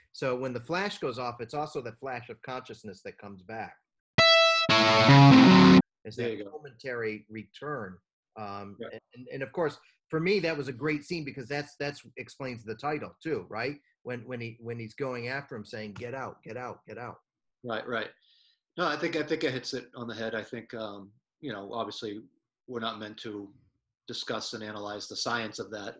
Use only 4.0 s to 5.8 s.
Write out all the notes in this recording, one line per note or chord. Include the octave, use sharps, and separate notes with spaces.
E5
E4 C#5
C#3
A2 C3
F#3 C4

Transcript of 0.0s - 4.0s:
So when the flash goes off, it's also the flash of consciousness that comes back.